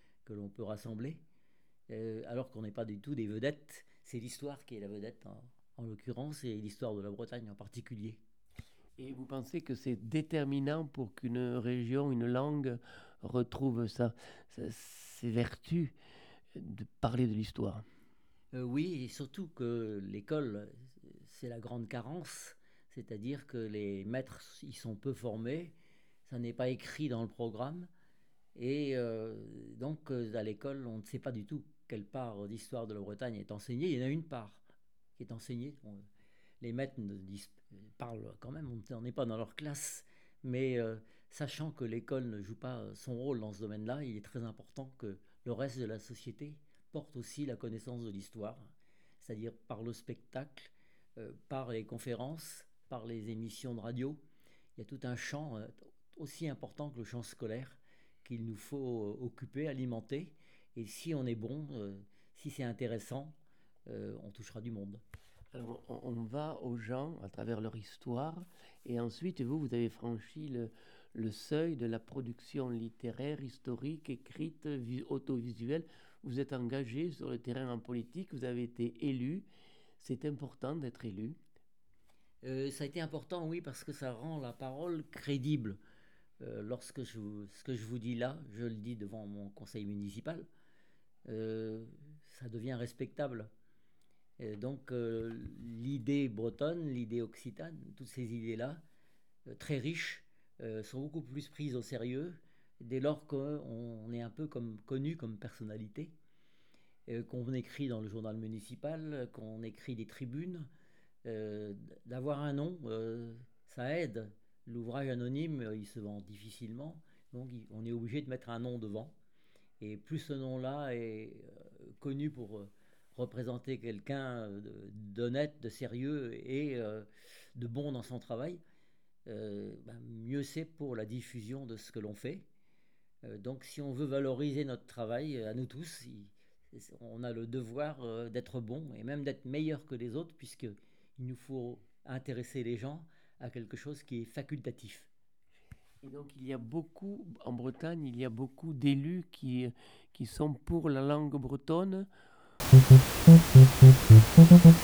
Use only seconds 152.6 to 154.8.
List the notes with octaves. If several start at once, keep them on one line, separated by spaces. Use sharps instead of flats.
C3
C3
E3
C3
C3
A2
E3
F3
E3